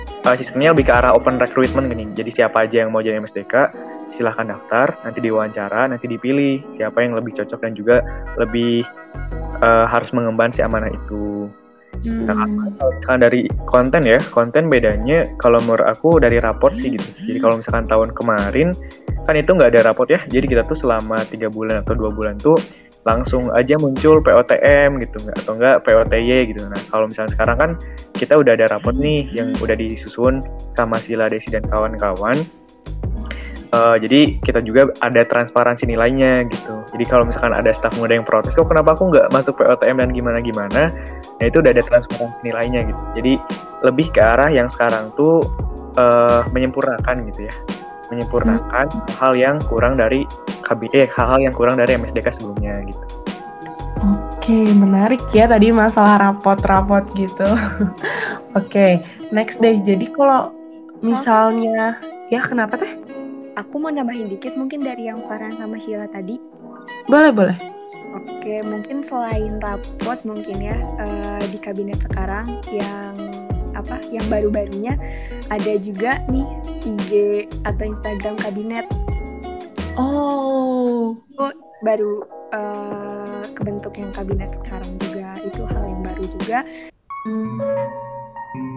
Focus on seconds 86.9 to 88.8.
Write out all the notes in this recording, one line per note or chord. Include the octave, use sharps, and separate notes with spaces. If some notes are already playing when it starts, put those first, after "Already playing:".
C#6
A3
B2
C#5
A#5
A#5
C3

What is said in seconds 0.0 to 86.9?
uh, sistemnya lebih ke arah open recruitment gini. Jadi siapa aja yang mau jadi MSDK, silahkan daftar, nanti diwawancara, nanti dipilih siapa yang lebih cocok dan juga lebih uh, harus mengemban si amanah itu. Nah, hmm. kalau misalkan dari konten ya, konten bedanya kalau menurut aku dari raport sih gitu. Jadi kalau misalkan tahun kemarin kan itu nggak ada raport ya, jadi kita tuh selama tiga bulan atau dua bulan tuh langsung aja muncul POTM gitu nggak atau enggak POTY gitu. Nah kalau misalnya sekarang kan kita udah ada raport nih yang udah disusun sama Sila Desi dan kawan-kawan. Uh, jadi kita juga ada transparansi nilainya gitu. Jadi kalau misalkan ada staf muda yang protes, oh kenapa aku nggak masuk POTM dan gimana-gimana, nah itu udah ada transparansi nilainya gitu. Jadi lebih ke arah yang sekarang tuh uh, menyempurnakan gitu ya, menyempurnakan hmm. hal yang kurang dari KB, eh hal-hal yang kurang dari MSDK sebelumnya gitu. Oke, menarik ya tadi masalah rapot-rapot gitu. Oke, next deh. Jadi kalau misalnya, ya kenapa teh? Aku mau nambahin dikit mungkin dari yang Farhan sama Sheila tadi. Boleh, boleh. Oke, mungkin selain rapot mungkin ya uh, di kabinet sekarang yang apa yang baru-barunya ada juga nih IG atau Instagram kabinet. Oh, oh baru uh, kebentuk yang kabinet sekarang juga itu hal yang baru juga.